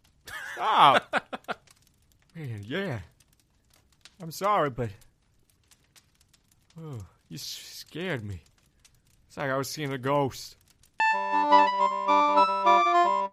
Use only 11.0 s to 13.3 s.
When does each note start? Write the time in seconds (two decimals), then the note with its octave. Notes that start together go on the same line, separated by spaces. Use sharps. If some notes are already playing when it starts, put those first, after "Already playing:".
Already playing: A5
11.13 G3
11.32 D4
11.51 G3 B5
11.58 A5
11.66 G3 B5
11.79 C6
11.90 G3
12.08 D4 D6
12.27 G3
12.37 E6
12.47 G3
12.65 F4 D6
12.85 F4
12.94 C6
13.04 G3